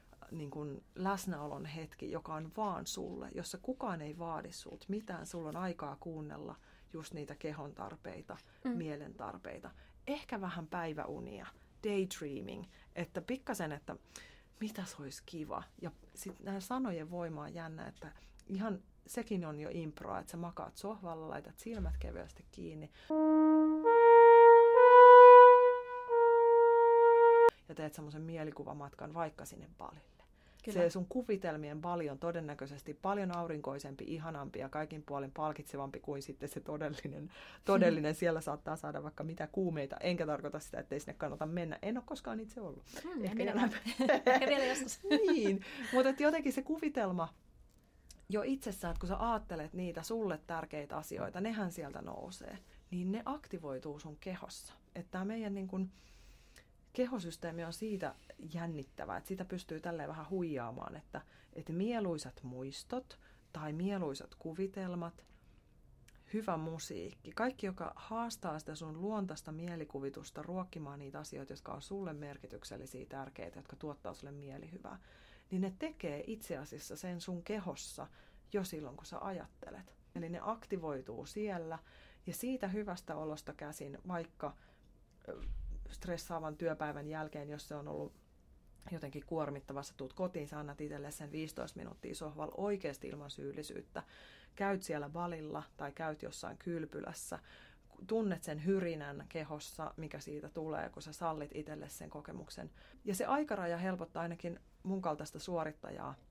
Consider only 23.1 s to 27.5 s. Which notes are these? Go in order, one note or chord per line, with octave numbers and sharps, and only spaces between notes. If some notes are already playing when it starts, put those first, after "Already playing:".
Already playing: D#4
A#4
B4
A#4